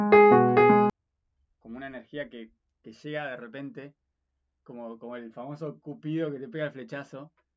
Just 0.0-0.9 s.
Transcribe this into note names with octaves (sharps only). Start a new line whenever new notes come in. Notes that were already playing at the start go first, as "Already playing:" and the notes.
Already playing: G#3
G#4
B2 F#4
G#4
G#3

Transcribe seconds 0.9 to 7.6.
Como una energía que, que llega de repente, como, como el famoso cupido que te pega el flechazo.